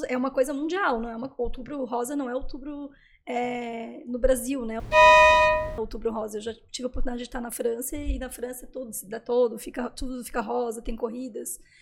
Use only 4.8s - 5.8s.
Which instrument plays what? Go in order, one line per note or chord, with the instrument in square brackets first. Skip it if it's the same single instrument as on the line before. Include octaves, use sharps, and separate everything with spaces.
[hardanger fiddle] D#5 B5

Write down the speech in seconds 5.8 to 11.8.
Outubro Rosa. Eu já tive a oportunidade de estar na França e na França todo se dá todo, fica, tudo fica rosa, tem corridas